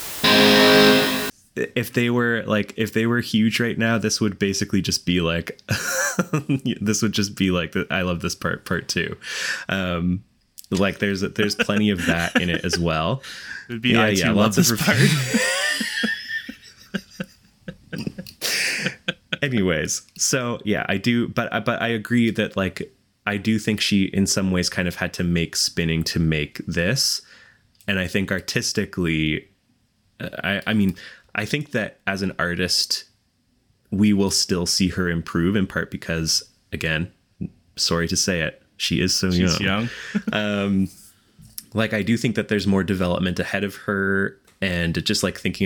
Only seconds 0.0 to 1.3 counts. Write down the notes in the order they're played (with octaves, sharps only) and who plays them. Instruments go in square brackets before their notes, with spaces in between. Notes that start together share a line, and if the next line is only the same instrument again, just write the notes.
[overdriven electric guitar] G#3 C4